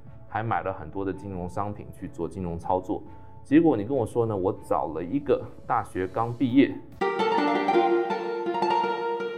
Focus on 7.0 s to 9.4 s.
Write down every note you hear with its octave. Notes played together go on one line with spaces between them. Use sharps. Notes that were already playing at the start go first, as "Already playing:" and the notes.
G4 A#4 G5
A4 A5
A#5
D4 A4 A5
F5
G4 G5
G5
F4 A#4 F5
A4 A#4 A5
F4
A#5
A5
A#4 A#5
A#4
A#4